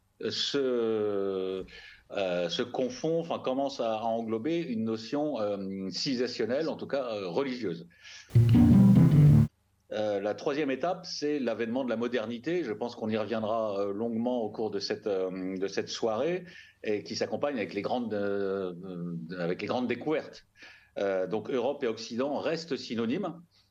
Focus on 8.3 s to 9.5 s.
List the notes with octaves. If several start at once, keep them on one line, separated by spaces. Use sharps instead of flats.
A#2
D1 F2 A#3 D4
B2 F3 G3
C3 E3 G#3 C4
G1 D3
D2 A2